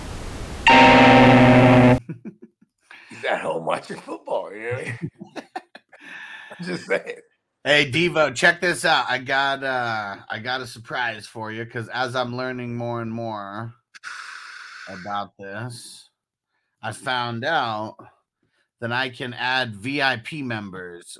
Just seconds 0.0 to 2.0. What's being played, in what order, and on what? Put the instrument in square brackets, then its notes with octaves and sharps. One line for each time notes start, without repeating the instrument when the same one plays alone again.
[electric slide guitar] B2 C4 A#5